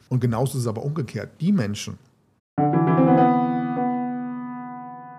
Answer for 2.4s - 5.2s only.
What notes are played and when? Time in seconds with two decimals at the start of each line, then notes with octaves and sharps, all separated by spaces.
2.58 D3
2.73 E3
2.87 E3
2.97 C4
3.07 B3
3.17 B3
3.76 B3